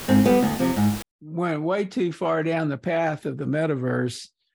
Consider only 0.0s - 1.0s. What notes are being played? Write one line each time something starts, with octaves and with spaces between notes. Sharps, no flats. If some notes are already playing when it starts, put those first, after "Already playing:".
G#2 C4
G3 B3
D2
C3 F3
G#2